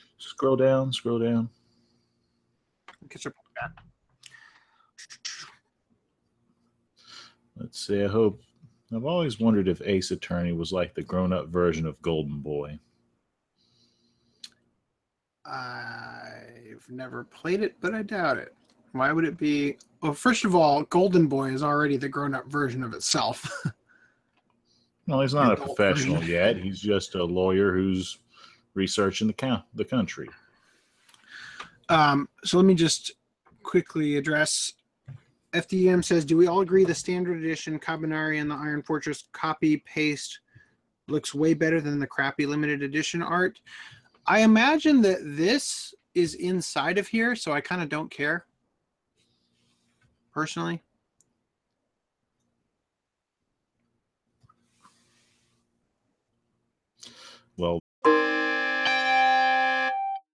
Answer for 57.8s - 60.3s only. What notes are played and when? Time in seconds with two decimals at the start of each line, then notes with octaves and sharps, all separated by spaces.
58.05 C4 D#4 A#4 D5 G#5 C6
58.87 G5